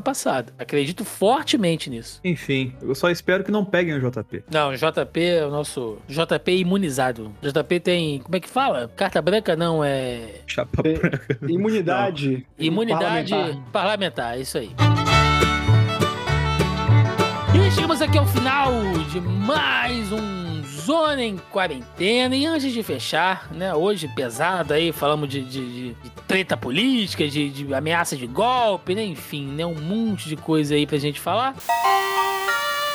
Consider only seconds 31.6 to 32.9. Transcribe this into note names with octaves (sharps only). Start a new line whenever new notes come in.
F5 A#5
G4 G5 C6
A#5 D6
D5 F6 A#6